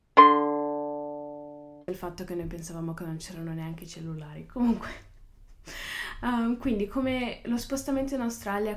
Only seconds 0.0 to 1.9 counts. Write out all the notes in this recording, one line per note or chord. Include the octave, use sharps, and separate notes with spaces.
D3 C6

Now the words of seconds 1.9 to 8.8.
il fatto che noi pensavamo che non c'erano neanche cellulari. Comunque. quindi come lo spostamento in Australia,